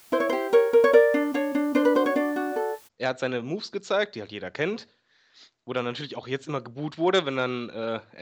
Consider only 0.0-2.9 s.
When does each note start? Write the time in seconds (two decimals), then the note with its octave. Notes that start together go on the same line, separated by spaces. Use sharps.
0.12 E4 C5
0.20 C#5
0.29 G4 C5
0.53 A#4 C#5
0.73 A#4
0.84 C#5
0.93 A#4 D5
1.14 D4
1.34 D4 C#5
1.55 D4
1.75 D4 C5
1.85 B4
1.95 F#4 C5
2.06 C#5
2.16 D4 D5
2.36 F#4
2.56 A4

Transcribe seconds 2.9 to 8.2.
Er hat seine Moves gezeigt, die halt jeder kennt. Wo dann natürlich auch jetzt immer geboot wurde, wenn dann äh,